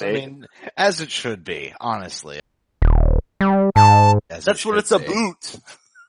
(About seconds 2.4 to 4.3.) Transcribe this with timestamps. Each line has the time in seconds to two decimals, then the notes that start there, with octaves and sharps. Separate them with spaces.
2.82 D#1
3.41 G3
3.76 G#2 A5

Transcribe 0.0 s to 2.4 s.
I mean, as it should be, honestly.